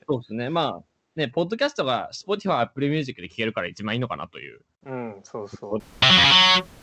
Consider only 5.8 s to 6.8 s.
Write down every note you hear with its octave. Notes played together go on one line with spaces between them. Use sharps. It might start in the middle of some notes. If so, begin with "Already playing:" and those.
C3
F#3
F2
C#3
F#3